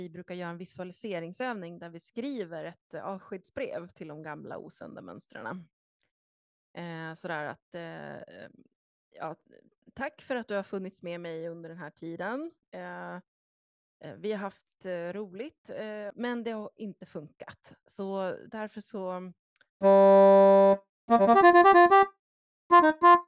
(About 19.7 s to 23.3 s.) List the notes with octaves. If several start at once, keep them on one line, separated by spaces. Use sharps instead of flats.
G3
A#3
G3
A#3
G4
F4
F4
G4
F4
G4
F4
D#4
F4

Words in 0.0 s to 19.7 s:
vi brukar göra en visualiseringsövning där vi skriver ett avskedsbrev till de gamla osunda mönstren. Sådär att, ja, tack för att du har funnits med mig under den här tiden. Eh, vi har haft eh, roligt, eh, men det har inte funkat. Så därför så,